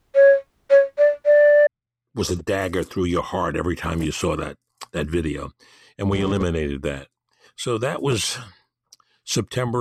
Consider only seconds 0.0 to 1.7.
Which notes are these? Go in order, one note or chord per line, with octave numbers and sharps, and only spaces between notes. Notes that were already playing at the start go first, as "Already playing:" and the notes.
C#5
C#5
D5
D5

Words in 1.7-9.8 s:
was a dagger through your heart every time you saw that, that video and we eliminated that. So that was September